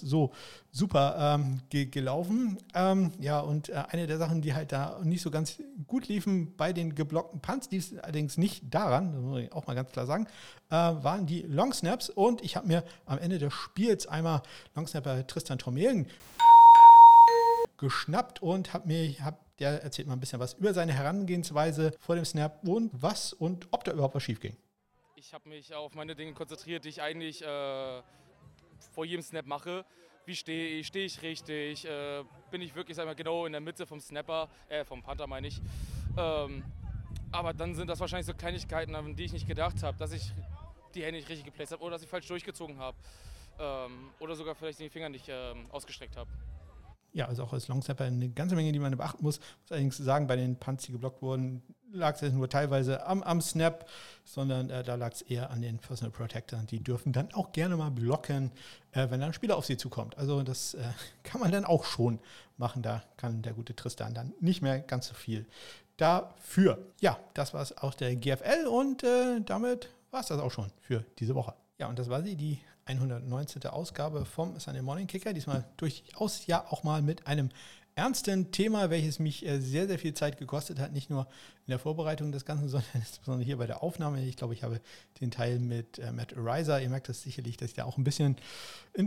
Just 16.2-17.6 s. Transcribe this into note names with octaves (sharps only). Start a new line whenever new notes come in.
A#5
A#5
A#4